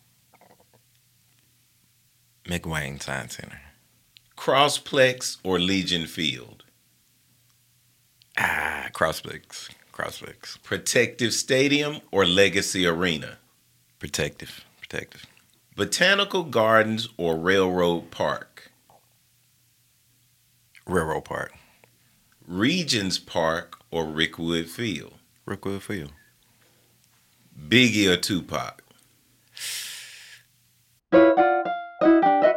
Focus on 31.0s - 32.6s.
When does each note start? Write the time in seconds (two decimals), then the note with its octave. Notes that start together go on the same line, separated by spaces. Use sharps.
31.12 E4 F4 B4 C#5
31.37 F4 D5 F#5
31.65 F5
32.01 E4 F#4 D#5
32.22 D4 G4
32.42 F#4 B4 D#5 E5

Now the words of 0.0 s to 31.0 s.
McWane Science Center. Crossplex or Legion Field. Ah, Crossplex. Crossplex. Protective Stadium or Legacy Arena. Protective. Protective. Botanical Gardens or Railroad Park. Railroad Park. Regions Park or Rickwood Field. Rookwood Field. Biggie or Tupac.